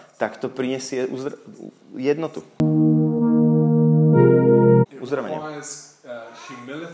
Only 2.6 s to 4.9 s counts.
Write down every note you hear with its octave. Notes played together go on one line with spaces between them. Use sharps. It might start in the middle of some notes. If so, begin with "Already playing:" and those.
Already playing: D#3 A#3
D#3 A#3
C3 F3 G#3 A#4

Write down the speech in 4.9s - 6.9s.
uzdravenie. uh,